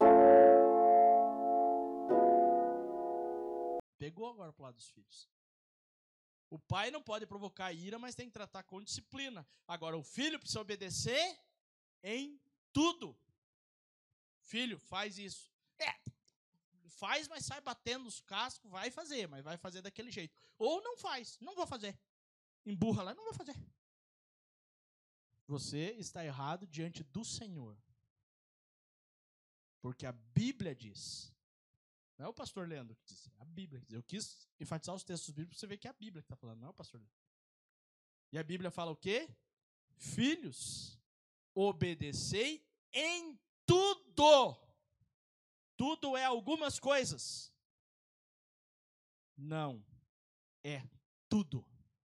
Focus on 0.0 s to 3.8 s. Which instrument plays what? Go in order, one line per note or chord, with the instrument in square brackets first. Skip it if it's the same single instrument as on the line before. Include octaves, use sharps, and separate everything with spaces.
[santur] A3 C#4 F4 A4
F3 G#3 B3 F#4